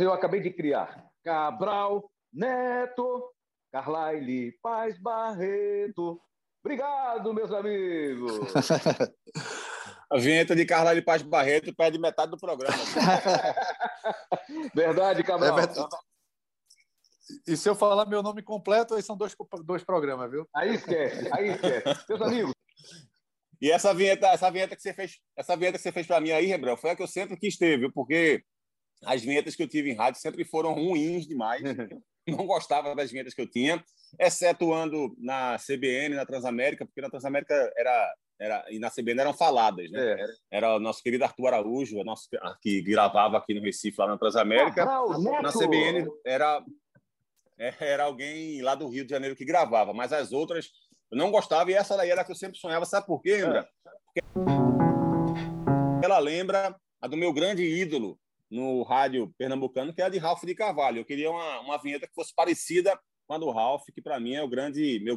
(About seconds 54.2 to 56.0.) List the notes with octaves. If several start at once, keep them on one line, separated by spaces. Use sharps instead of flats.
F#3
C#3
B2
C#3
E3
E3
E3
E3
C#3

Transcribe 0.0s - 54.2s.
eu acabei de criar Cabral, Neto, Carlyle, Paz Barreto. Obrigado, meus amigos. A vinheta de Carlyle Paz Barreto perde metade do programa. verdade, Cabral. É verdade. E se eu falar meu nome completo, aí são dois, dois programas, viu? Aí esquece, aí esquece. Meus amigos. E essa vinheta, essa vinheta que você fez, essa vinheta que você fez para mim aí, Rebrão, foi a que eu sempre quis ter, viu? Porque as vinhetas que eu tive em rádio sempre foram ruins demais. não gostava das vinhetas que eu tinha, excetuando na CBN, na Transamérica, porque na Transamérica era era, e na CBN eram faladas, né? É. Era o nosso querido Arthur Araújo, nosso, que gravava aqui no Recife, lá na Transamérica. Ah, na CBN era era alguém lá do Rio de Janeiro que gravava, mas as outras eu não gostava e essa daí era a que eu sempre sonhava. Sabe por quê? É. Porque